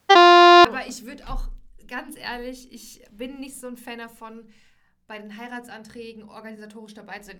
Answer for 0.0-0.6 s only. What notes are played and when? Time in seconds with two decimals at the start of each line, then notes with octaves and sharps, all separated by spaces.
0.10 G4
0.15 F4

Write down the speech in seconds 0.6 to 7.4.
Aber ich würde auch, ganz ehrlich, ich bin nicht so ein Fan davon, bei den Heiratsanträgen organisatorisch dabei zu sein.